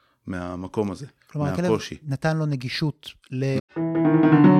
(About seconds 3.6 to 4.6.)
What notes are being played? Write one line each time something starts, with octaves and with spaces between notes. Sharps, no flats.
E3
E3
D#3
E3
D#3
D3
F#3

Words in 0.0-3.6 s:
מהמקום הזה, כלומר, מהקושי. כלומר, נתן לו נגישות ל...